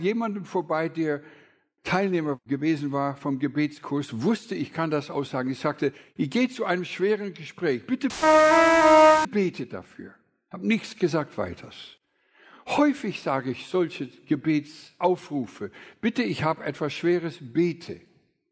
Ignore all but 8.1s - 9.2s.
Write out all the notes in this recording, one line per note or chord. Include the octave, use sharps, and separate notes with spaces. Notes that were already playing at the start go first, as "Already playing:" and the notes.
D#4
E4
D#4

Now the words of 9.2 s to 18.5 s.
bete dafür. Hab nichts gesagt weiters. Häufig sage ich solche Gebetsaufrufe, bitte, ich habe etwas Schweres, bete.